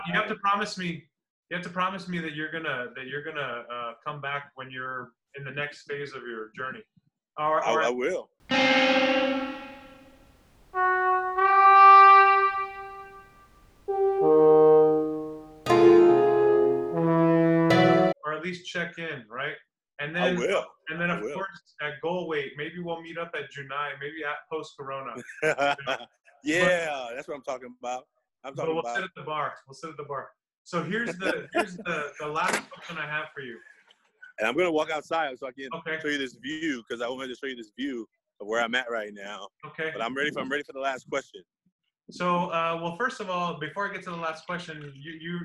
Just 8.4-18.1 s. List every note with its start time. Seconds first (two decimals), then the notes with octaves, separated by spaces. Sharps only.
8.51 C4 C#4
10.75 F#4
11.38 G4
13.88 G4
14.22 D#3
15.66 D#2 G#3 D#4 F4 A4
16.06 C3 G#4
16.92 E3
17.70 F#3 D5 E5